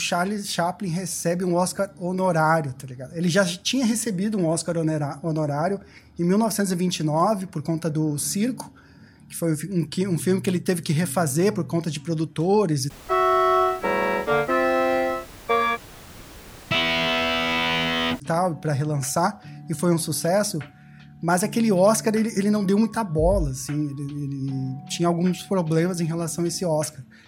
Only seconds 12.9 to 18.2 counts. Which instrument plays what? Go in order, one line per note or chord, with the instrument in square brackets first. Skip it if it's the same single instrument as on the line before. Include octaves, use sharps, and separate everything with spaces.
[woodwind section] F#4 E5
E2 F#3 G3 A3 E4 A#5
D3 A#3
C4 F4 E5
A#3 C#5 D6
[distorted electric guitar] B3 E4